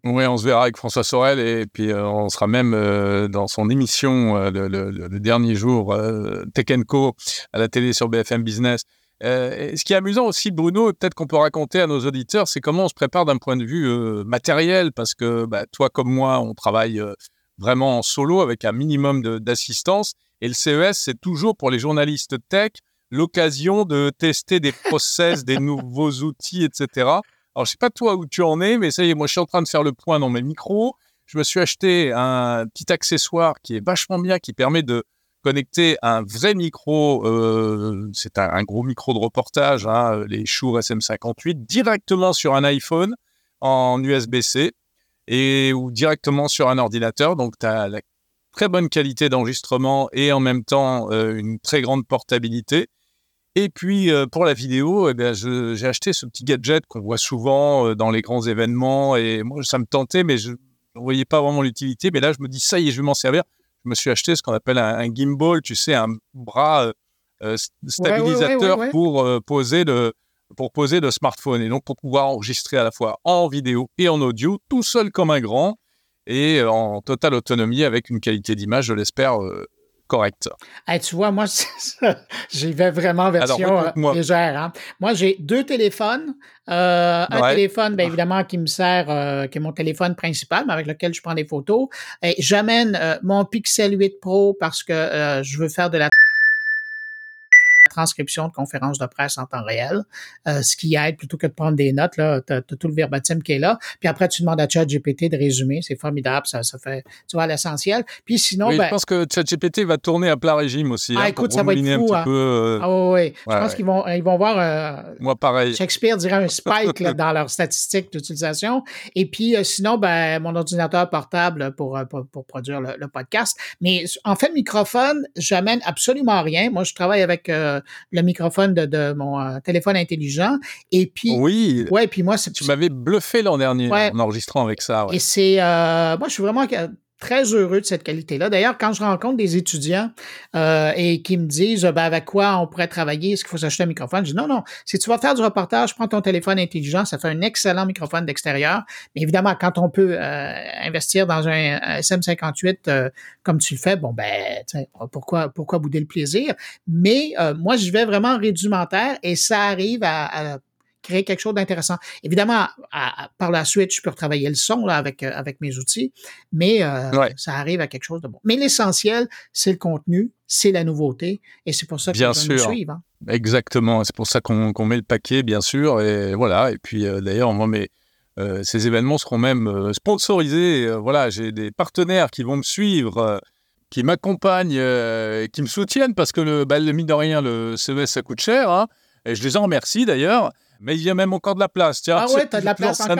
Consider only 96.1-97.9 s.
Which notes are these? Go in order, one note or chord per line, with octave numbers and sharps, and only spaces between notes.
A6
B6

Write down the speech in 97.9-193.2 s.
transcription de conférences de presse en temps réel, euh, ce qui aide plutôt que de prendre des notes. Là, t'as, t'as tout le verbatim qui est là. Puis après, tu demandes à ChatGPT de résumer. C'est formidable. Ça, ça fait, tu vois, l'essentiel. Puis sinon, Oui, ben, je pense que ChatGPT va tourner à plat régime aussi. Ah, hein, écoute, pour ça va remouiner fou, un hein. petit peu. euh, ah ouais, ouais. je pense qu'ils vont, ils vont voir euh, moi, pareil. Shakespeare dirait un spike là, dans leurs statistiques d'utilisation. Et puis, euh, sinon, ben, mon ordinateur portable pour, euh, pour, pour produire le, le podcast. Mais en fait, microphone, j'amène absolument rien. Moi, je travaille avec euh, le microphone de, de mon téléphone intelligent. Et puis, Oui, ouais, puis moi, c'est tu m'avais bluffé l'an dernier Ouais. en enregistrant avec ça. ouais. et c'est, euh, moi, je suis vraiment très heureux de cette qualité-là. D'ailleurs, quand je rencontre des étudiants euh, et qui me disent, ben, avec quoi on pourrait travailler, est-ce qu'il faut s'acheter un microphone? Je dis, non, non, si tu vas faire du reportage, prends ton téléphone intelligent, ça fait un excellent microphone d'extérieur. Mais évidemment, quand on peut euh, investir dans un, un SM58 euh, comme tu le fais, bon, ben, sais, pourquoi, pourquoi bouder le plaisir? Mais euh, moi, je vais vraiment rudimentaire et ça arrive à créer quelque chose d'intéressant. Évidemment, à- à- par la suite, je peux retravailler le son là, avec, euh, avec mes outils, mais euh, Ouais. ça arrive à quelque chose de bon. Mais l'essentiel, c'est le contenu, c'est la nouveauté, et c'est pour ça que Bien nous sûr. suivre. hein. Exactement, c'est pour ça qu'on met le paquet, bien sûr. Et voilà. Et puis euh, d'ailleurs, moi, mes, euh, ces événements seront même sponsorisés. Voilà, j'ai des partenaires qui vont me suivre, qui m'accompagnent, euh, qui me soutiennent parce que le, bah, le mine de rien, le CES ça coûte cher. hein. et je les en remercie d'ailleurs. Mais il y a même encore de la place. Tiens, Ah ouais, t'as de la place encore?